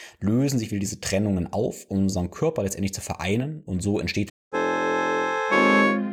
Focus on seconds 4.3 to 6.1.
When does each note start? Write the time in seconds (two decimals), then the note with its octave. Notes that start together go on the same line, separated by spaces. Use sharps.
4.53 F1 A4 C5 G#5
5.51 D#2 G#3 C4 F4 C#5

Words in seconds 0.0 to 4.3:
lösen sich wieder diese Trennungen auf, um unseren Körper letztendlich zu vereinen und so entsteht